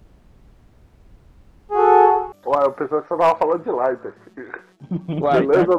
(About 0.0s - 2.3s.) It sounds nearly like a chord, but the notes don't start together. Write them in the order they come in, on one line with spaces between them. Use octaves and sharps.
G#4 F#4 A4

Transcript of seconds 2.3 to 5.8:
Ué, eu pensei que você tava falando de Lighter. Beleza,